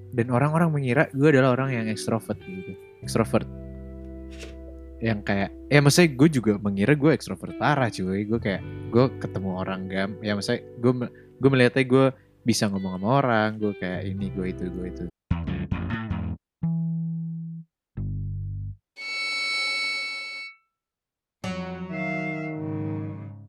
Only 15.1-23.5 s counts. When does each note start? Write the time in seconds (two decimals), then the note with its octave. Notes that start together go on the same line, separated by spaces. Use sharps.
15.30 E2
15.47 C#2 F#2 D3 F3
15.71 A1 F2
15.93 A2
16.10 E2 G#2
16.63 E3
17.97 G1
19.02 E6 C#7
21.44 F2 F#3
21.91 D#3 E5 F5
22.53 G#2 C#3